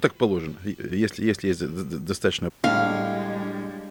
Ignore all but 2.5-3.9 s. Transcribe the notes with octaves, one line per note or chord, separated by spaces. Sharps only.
A2 G3 G#3 D4 F5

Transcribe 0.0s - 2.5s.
так положено. Если, если есть достаточно